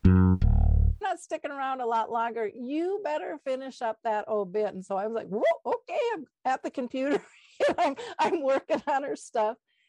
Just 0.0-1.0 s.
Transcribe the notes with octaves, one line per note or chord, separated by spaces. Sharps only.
F#2
D1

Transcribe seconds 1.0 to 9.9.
not sticking around a lot longer. You better finish up that obit. And so I was like, Whoa, okay, I'm at the computer. I'm, I'm working on her stuff.